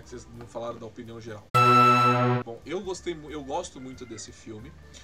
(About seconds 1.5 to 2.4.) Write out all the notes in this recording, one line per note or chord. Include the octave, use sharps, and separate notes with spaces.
B2 E6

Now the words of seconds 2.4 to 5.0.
Bom, eu gostei, eu gosto muito desse filme.